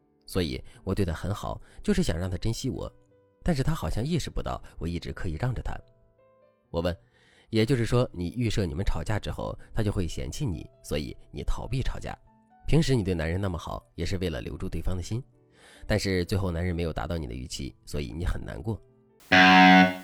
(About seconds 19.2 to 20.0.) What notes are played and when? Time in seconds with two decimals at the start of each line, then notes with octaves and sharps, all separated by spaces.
19.32 F#2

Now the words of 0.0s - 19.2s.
所以我对他很好，就是想让他珍惜我。但是他好像意识不到我一直刻意让着他。”我问：“也就是说，你预设你们吵架之后他就会嫌弃你，所以你逃避吵架。平时你对男人那么好，也是为了留住对方的心。但是最后男人没有达到你的预期，所以你很难过。”